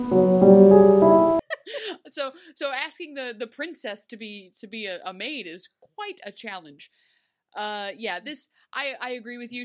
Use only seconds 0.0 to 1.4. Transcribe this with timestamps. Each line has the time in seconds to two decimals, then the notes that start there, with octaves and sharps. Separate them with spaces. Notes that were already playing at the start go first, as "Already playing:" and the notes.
Already playing: B3
0.11 F#3
0.42 G3
0.71 G#4
1.02 E4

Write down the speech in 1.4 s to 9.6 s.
so so asking the the princess to be to be a, a maid is quite a challenge. Uh, yeah, this I I agree with you.